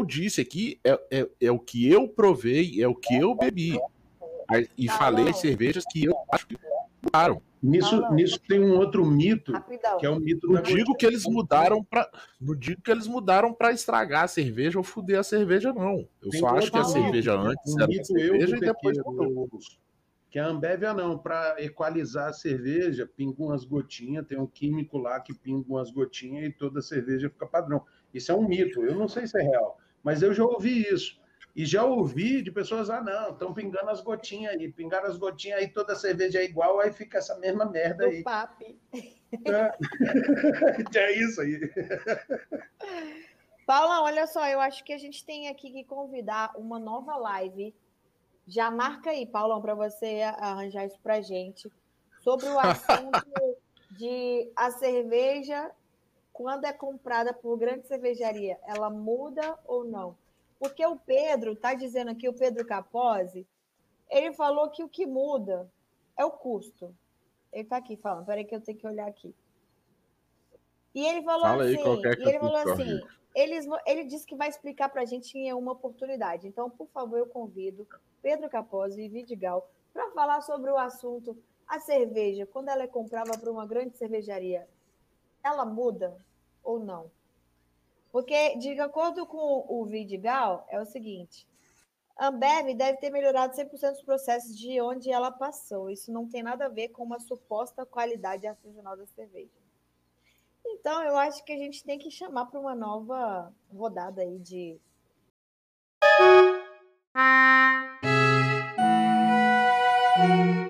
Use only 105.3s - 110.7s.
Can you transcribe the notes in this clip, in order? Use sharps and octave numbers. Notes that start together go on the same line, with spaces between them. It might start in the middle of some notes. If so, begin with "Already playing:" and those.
D5 D#5 G#5
F#4
C4
C3 G#4 E5
E3 A3 F#5
B4
F3 F#4 A#4